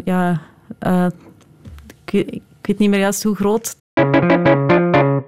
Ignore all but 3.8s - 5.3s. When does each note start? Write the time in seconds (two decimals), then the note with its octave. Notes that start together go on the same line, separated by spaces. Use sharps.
3.97 C#3 C#4 E4
4.14 C#4 E4
4.22 F3
4.30 C#4 E4
4.45 C#3 C#4 E4
4.69 F3 D4 F4
4.94 C#3 D4 F4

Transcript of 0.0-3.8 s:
Ja, ik, weet, ik, weet niet meer juist hoe groot.